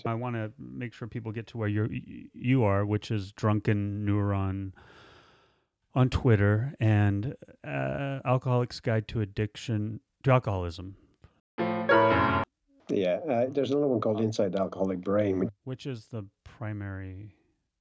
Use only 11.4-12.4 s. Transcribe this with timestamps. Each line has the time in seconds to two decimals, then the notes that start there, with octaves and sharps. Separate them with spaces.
11.58 A2 F3
11.89 A2 A#4 C#5 B5 F6 G#6
12.10 F1 F#2